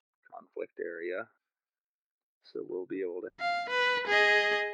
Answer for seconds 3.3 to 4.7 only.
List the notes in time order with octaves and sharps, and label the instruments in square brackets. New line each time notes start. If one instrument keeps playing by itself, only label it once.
[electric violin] F5
B4
G#4 D#5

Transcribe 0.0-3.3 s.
conflict area. So we'll be able to